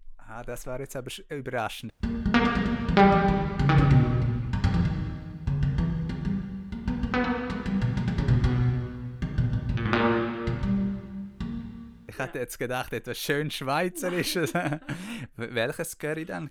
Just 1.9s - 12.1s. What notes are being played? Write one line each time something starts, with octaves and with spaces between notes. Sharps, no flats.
A#3
G#3
A#3
G#3
G#3
A#3
E3
G3
E3
D#3
C#3
D#3
C#3
B2
A#2
G#2
G2
E3
D#3
C#3
D#3
E3
E3
G3
A#3
B3
A#3
B3
A#3
G#3
G3
B2
A#3
A#3
C#3
B2
B2
D#3
B2
A#2
B2
A#2
G#2
A#2
B2
G3
A#3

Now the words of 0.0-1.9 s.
Ah, das war jetzt aber überraschend.